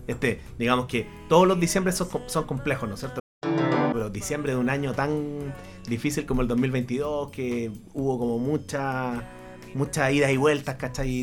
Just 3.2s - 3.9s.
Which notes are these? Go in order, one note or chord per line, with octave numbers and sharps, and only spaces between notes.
D3 E3
C3
D3 B3 D4 G4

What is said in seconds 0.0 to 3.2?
Este, digamos que todos los diciembres son, son complejos, ¿no es cierto?